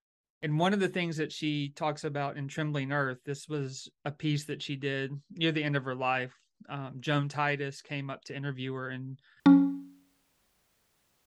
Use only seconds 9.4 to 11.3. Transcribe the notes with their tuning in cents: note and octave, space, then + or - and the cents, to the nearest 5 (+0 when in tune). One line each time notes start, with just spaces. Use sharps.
F3 +45 C#4 +0